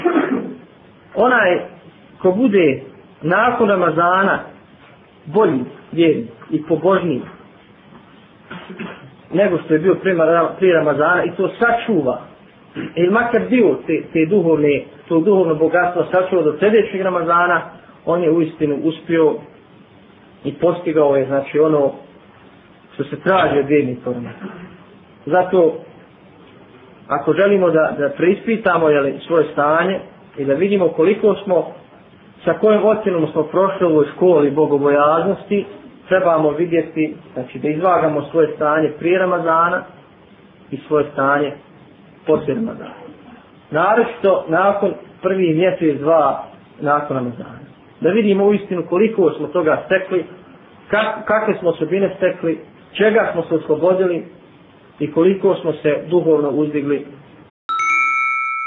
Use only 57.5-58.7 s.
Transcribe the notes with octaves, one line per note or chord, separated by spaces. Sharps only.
E6
C#7
D7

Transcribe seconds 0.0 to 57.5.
Onaj ko bude nakon Ramazana bolji vjernik i pobožniji nego što je bio prije Ramazana i to sačuva. Ili makar dio te, te duhovne to duhovno bogatstvo sačuva do sljedećeg Ramazana on je uistinu uspio i postigao je znači ono što se traži od vjernika. Zato ako želimo da, da preispitamo jeli, svoje stanje i da vidimo koliko smo sa kojom ocjenom smo prošli u ovoj školi bogobojaznosti, trebamo vidjeti, znači da izvagamo svoje stanje prije Ramazana i svoje stanje poslije Ramazana. Naravno nakon prvi mjesec, dva nakon Ramazana. Da vidimo u istinu koliko smo toga stekli, kak, kakve smo osobine stekli, čega smo se oslobodili i koliko smo se duhovno uzdigli